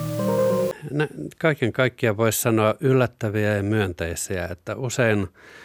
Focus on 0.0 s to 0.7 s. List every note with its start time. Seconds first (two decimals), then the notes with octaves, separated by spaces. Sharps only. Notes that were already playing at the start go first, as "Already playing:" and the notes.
Already playing: A#2 D#3 D5
0.19 G3 C5
0.28 A#4
0.38 C5
0.50 F#3 C5